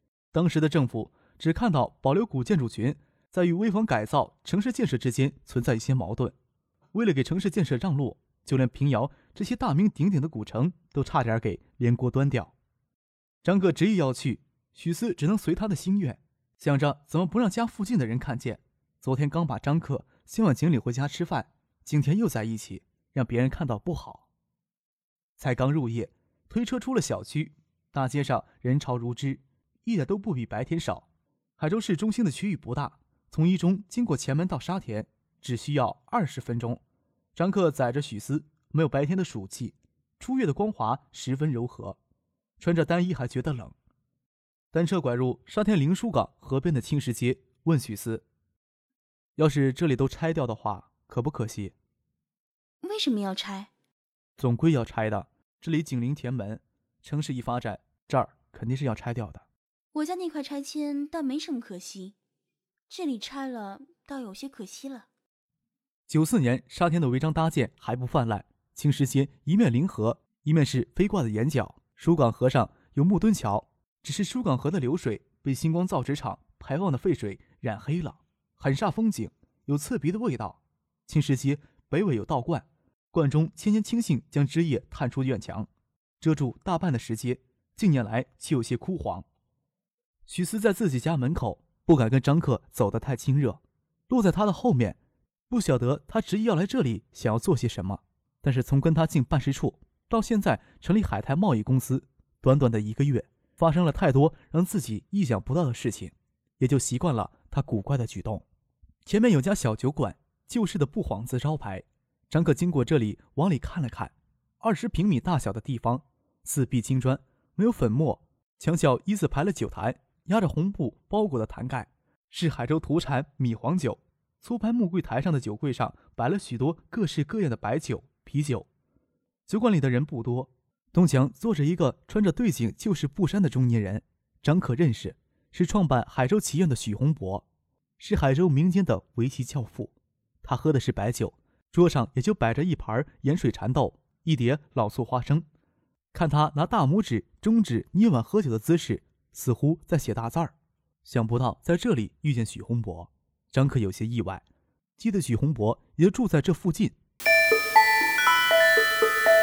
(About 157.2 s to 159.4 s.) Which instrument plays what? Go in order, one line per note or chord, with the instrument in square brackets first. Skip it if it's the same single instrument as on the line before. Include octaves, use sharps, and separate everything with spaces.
[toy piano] E5 [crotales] A6 D7
[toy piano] A4
[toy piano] A5 [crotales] B6
[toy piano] E4
[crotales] F#6
[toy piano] B5 [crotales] E6
[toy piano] E5
[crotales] A6
[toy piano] A4
A4
E5